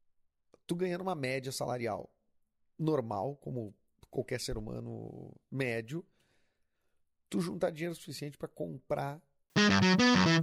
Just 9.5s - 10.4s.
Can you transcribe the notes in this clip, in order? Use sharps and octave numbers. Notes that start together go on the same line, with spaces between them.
G#3
G2
F#3
B3
F#2
E3